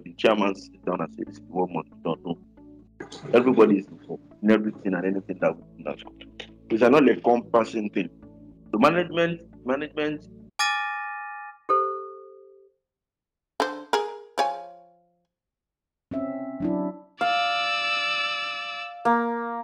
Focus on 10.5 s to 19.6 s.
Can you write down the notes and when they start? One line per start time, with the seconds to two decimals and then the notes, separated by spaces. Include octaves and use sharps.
10.59 G#5 D6 F6 A6 A#6 D#7
11.69 G4 A4 C5
13.60 D3 C5
13.93 G#4 A#4
14.38 F3 C#5 G#5
16.11 C4 C#4 E5
16.60 F#3 D4 E4
17.21 D5 F5 E6
19.05 A#3